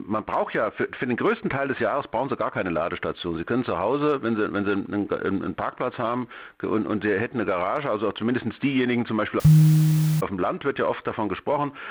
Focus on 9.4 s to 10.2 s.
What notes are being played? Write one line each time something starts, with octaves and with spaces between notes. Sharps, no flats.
D#3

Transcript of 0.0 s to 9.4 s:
man braucht ja für, für, den größten Teil des Jahres brauchen Sie gar keine Ladestation. Sie können zu Hause, wenn Sie, wenn Sie einen, einen Parkplatz haben und, und Sie hätten eine Garage, also zumindest diejenigen zum Beispiel